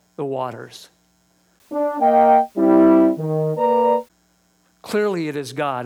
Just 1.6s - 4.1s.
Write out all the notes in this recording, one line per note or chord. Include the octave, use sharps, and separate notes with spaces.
D4
A#3 D#5 G5
G3 C4 E4
D#3
A#3 B4 D5 A#5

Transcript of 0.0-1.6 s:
the waters?